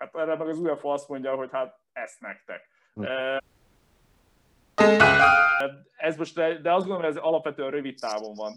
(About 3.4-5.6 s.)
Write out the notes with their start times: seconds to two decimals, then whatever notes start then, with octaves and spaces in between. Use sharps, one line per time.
4.78 G#3 A4 D#5
5.00 C#2 G#4 E5 D6 F#6 D#7
5.19 F5 G5 D#6 F6